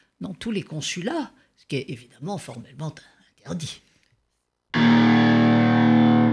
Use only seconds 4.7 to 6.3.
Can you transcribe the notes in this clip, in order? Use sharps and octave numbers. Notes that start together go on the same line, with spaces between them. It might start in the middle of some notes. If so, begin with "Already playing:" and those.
A#2 D#3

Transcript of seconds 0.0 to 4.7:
dans tous les consulats, ce qui est évidemment formellement interdit.